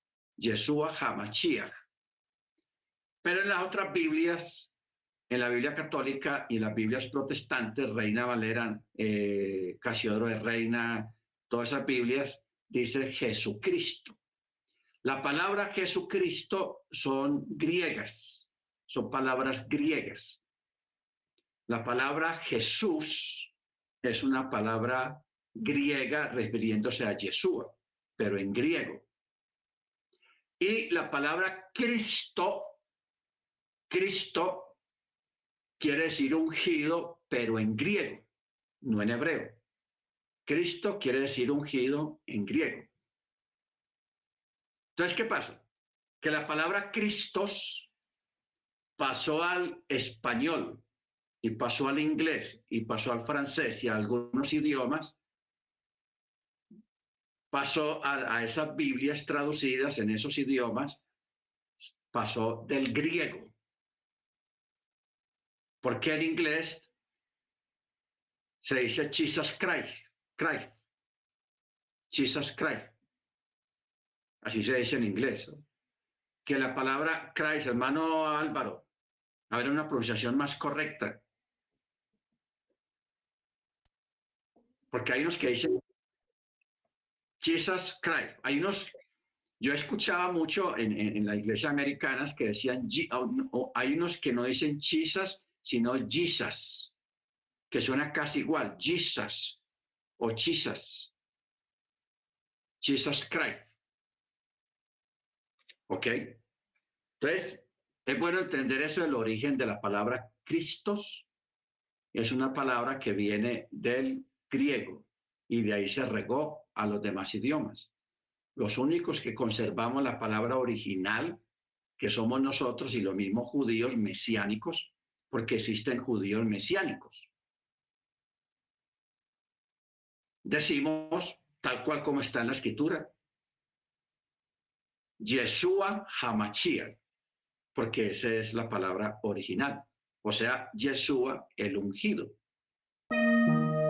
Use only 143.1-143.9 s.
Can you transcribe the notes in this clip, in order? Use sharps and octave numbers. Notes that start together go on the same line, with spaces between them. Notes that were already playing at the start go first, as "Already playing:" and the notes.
A#3 D#5
D#3